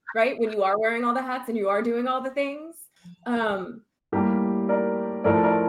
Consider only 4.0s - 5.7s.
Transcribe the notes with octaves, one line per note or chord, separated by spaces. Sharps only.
A2 G3 A#3 G4 A#4
A#4 D5
A2 F3 A3 A#4 D5
A#4 D5